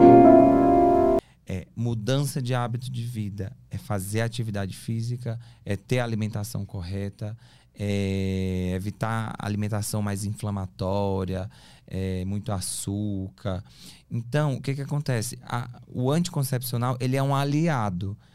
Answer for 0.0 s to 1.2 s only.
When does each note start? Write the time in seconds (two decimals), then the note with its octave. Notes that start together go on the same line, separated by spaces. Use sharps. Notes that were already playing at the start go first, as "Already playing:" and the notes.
Already playing: B2 G3 A#3 C#4 F4
0.25 E4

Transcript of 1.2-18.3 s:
é mudança de hábito de vida, é fazer atividade física, é ter alimentação correta, é evitar alimentação mais inflamatória, é, muito açúcar. Então, o que, que acontece? A, o anticoncepcional ele é um aliado